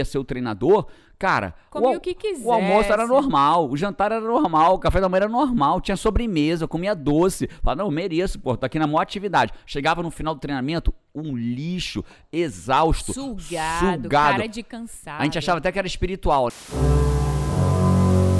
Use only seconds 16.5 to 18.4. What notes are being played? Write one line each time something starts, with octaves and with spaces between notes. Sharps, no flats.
C2 D3
F#1 F#2 C#3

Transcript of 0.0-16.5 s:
ser o treinador. Cara, Comia al- o que O almoço era normal, o jantar era normal, o café da manhã era normal, tinha sobremesa, eu comia doce. Falava, não, eu mereço, pô, tô aqui na maior atividade. Chegava no final do treinamento, um lixo, exausto, Sugado, sugado. cara de cansado. A gente achava até que era espiritual, né?